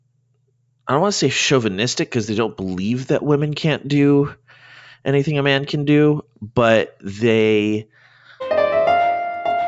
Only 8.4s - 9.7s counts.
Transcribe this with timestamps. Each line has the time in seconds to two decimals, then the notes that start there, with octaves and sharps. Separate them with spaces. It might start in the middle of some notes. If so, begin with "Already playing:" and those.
Already playing: C5
8.51 D#5
8.58 D5
8.72 E5
8.87 F5
9.45 F5